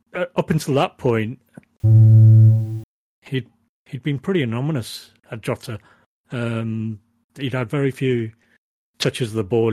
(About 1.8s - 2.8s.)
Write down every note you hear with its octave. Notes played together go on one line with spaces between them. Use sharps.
A2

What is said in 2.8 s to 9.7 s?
he'd he'd been pretty anonymous at Jota. Um, he'd had very few touches of the ball.